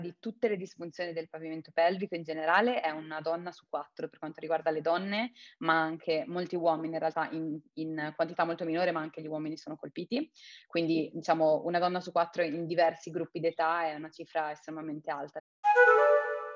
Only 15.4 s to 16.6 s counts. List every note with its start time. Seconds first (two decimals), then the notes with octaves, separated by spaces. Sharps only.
15.64 G#5
15.75 B4
15.86 A4
15.97 D5